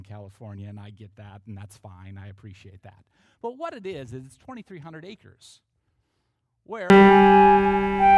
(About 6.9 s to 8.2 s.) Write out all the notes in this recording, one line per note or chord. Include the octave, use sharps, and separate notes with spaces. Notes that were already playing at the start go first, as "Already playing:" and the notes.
Already playing: G3
G#5
G5